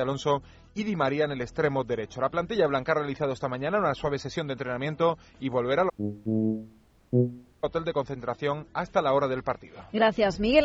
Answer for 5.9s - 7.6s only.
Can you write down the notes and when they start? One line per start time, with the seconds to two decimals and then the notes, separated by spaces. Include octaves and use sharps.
5.99 G#2
6.27 A2
7.12 B2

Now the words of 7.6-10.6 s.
hotel de concentración hasta la hora del partido. Gracias, Miguel.